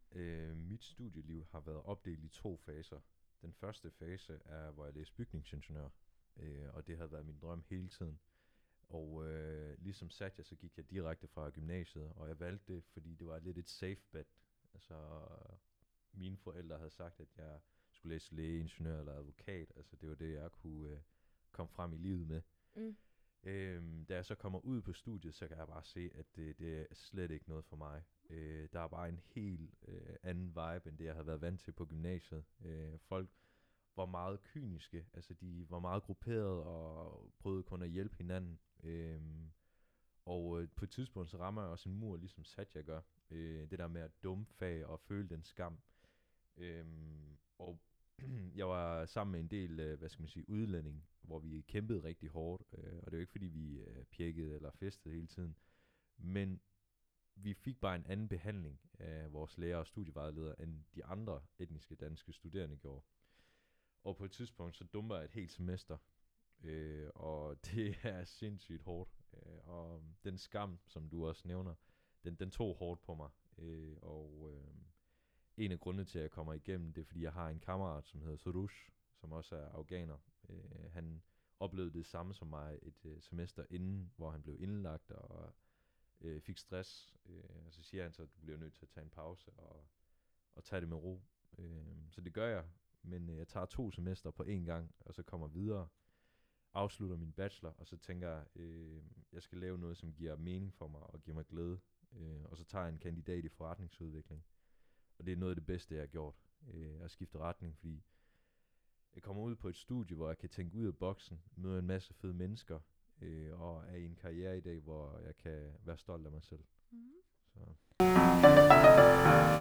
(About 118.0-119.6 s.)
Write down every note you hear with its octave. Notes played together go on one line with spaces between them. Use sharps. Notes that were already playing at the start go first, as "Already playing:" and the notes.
Already playing: F#3
F2
D3 D5
D5
F1 E5
D#5
F1 D5
D#2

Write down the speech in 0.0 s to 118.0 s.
Øh, mit studieliv har været opdelt i to faser. Den første fase er, hvor jeg læste bygningsingeniør, øh, og det havde været min drøm hele tiden. Og øh, ligesom Satya, så gik jeg direkte fra gymnasiet, og jeg valgte det, fordi det var lidt et safe bet. Altså, mine forældre havde sagt, at jeg skulle læse læge, ingeniør eller advokat. Altså, det var det, jeg kunne øh, komme frem i livet med. Mm. Øhm, da jeg så kommer ud på studiet, så kan jeg bare se, at det, det er slet ikke noget for mig. Øh, der er bare en helt øh, anden vibe, end det jeg havde været vant til på gymnasiet. Øh, folk var meget kyniske, altså de var meget grupperet og prøvede kun at hjælpe hinanden. Øhm, og øh, på et tidspunkt så rammer jeg også en mur, ligesom Satya gør. Øh, det der med at dumfag og føle den skam. Øhm, og jeg var sammen med en del, øh, hvad skal man sige, udlænding, hvor vi kæmpede rigtig hårdt. Øh, og det er jo ikke fordi, vi øh, pjekkede eller festede hele tiden. Men vi fik bare en anden behandling af vores lærer og studievejledere, end de andre etniske danske studerende gjorde. Og på et tidspunkt, så dumper jeg et helt semester. Øh, og det er sindssygt hårdt. Øh, og den skam, som du også nævner, den, den tog hårdt på mig. Øh, og øh, en af grundene til, at jeg kommer igennem, det er, fordi jeg har en kammerat, som hedder Sorush, som også er afghaner. Øh, han oplevede det samme som mig et øh, semester inden, hvor han blev indlagt og øh, fik stress. Øh, og så siger han så, at du bliver nødt til at tage en pause og, og tage det med ro. Øh, så det gør jeg, men øh, jeg tager to semester på én gang, og så kommer videre, afslutter min bachelor, og så tænker jeg, øh, jeg skal lave noget, som giver mening for mig og giver mig glæde. Øh, og så tager jeg en kandidat i forretningsudvikling. Og det er noget af det bedste, jeg har gjort. Øh, at skifte retning, fordi jeg kommer ud på et studie, hvor jeg kan tænke ud af boksen, møde en masse fede mennesker, øh, og er i en karriere i dag, hvor jeg kan være stolt af mig selv. Mm. Så